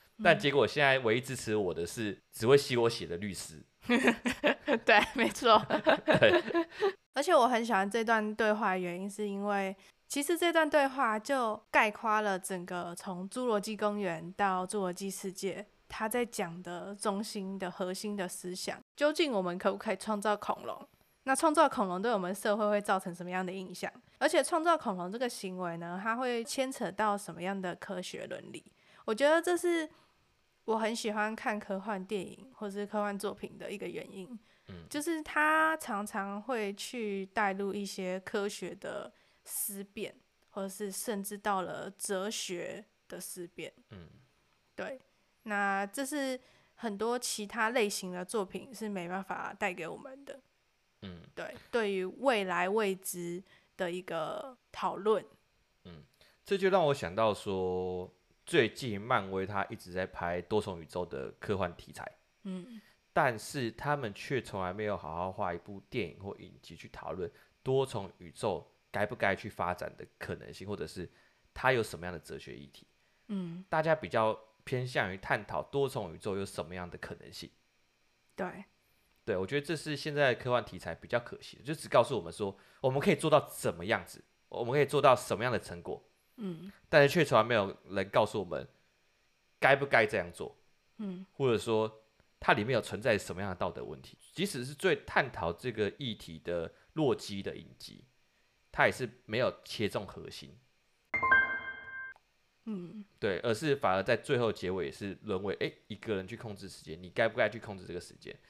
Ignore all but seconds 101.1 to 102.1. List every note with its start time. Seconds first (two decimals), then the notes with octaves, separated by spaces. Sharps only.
101.14 C7
101.23 C6
101.31 G6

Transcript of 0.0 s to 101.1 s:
嗯、但结果现在唯一支持我的是只会吸我血的律师。对，没错。对，而且我很喜欢这段对话的原因是因为，其实这段对话就概括了整个从侏罗纪公园到侏罗纪世界，他在讲的中心的核心的思想，究竟我们可不可以创造恐龙？那创造恐龙对我们社会会造成什么样的影响？而且创造恐龙这个行为呢，它会牵扯到什么样的科学伦理？我觉得这是我很喜欢看科幻电影或是科幻作品的一个原因。嗯，就是它常常会去带入一些科学的思辨，或者是甚至到了哲学的思辨。嗯，对。那这是很多其他类型的作品是没办法带给我们的。嗯，对，对于未来未知的一个讨论，嗯，这就让我想到说，最近漫威他一直在拍多重宇宙的科幻题材，嗯，但是他们却从来没有好好画一部电影或影集去讨论多重宇宙该不该去发展的可能性，或者是它有什么样的哲学议题，嗯，大家比较偏向于探讨多重宇宙有什么样的可能性，对。对，我觉得这是现在科幻题材比较可惜的，就只告诉我们说，我们可以做到怎么样子，我们可以做到什么样的成果，嗯，但是却从来没有人告诉我们该不该这样做，嗯，或者说它里面有存在什么样的道德问题。即使是最探讨这个议题的洛基的影集，它也是没有切中核心，